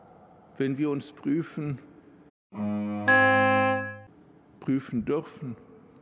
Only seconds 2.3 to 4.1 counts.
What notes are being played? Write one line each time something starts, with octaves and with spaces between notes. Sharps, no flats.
G#2
C4 G#6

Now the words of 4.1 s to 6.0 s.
prüfen dürfen,